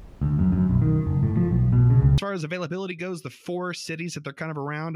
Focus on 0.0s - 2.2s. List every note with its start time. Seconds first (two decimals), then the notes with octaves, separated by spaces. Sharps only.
0.22 D2
0.39 F#2
0.52 F#2
0.69 B1
0.82 D#3
1.07 F#1
1.23 A2
1.37 F3
1.51 B1
1.73 B2
1.90 C#3
2.02 C#2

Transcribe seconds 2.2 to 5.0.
far as availability goes the four cities that they're kind of around